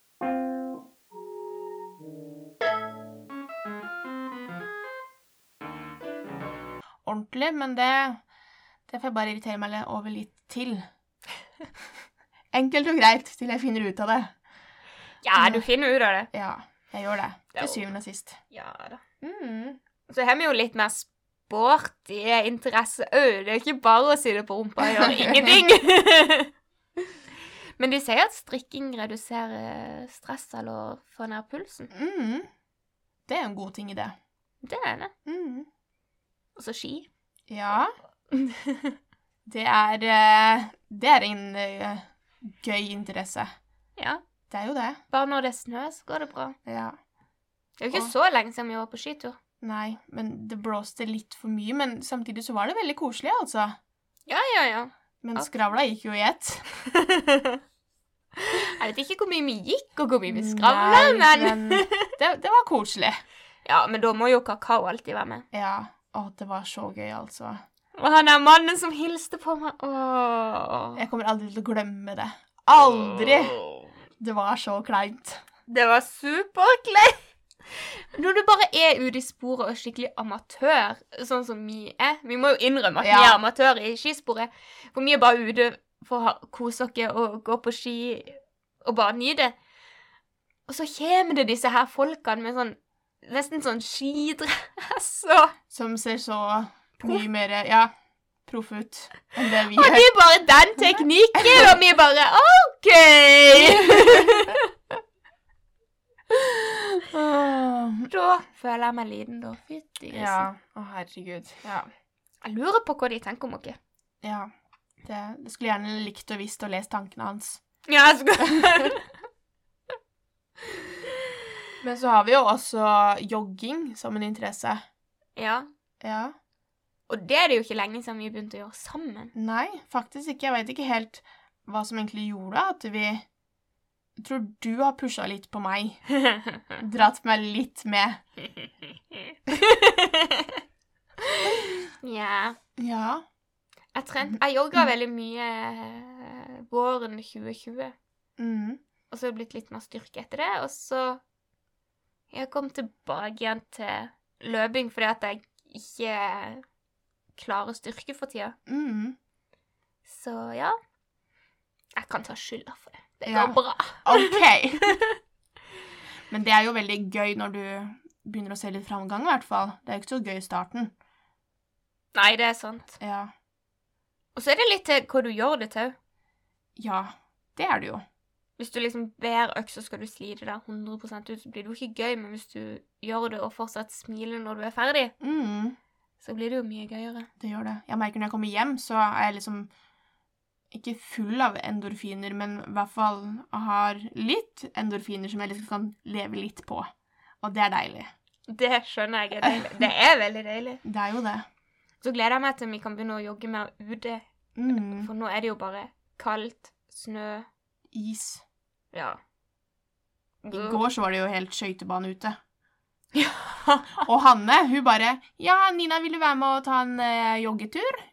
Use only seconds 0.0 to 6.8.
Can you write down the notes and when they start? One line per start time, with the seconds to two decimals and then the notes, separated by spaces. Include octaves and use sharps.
0.21 C4 F4
1.13 F#3 G#4 A#5
2.00 D3 D#3
2.61 A2 D3 A4 E5 G#6
3.30 C#4
3.49 E5
3.65 G#3
3.83 F4
4.05 C4
4.32 B3
4.48 F3
4.60 G#4
4.84 C5
5.61 D#2 D3
6.01 D4 E4 B4
6.24 E2 C#3 G3
6.40 B1 D3 C#6